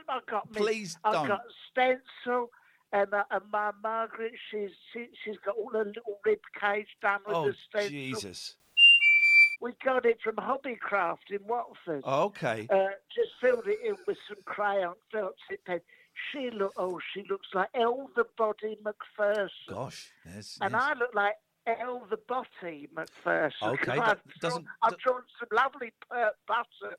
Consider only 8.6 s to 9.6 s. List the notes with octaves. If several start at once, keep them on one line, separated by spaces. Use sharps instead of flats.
F7
D7
D7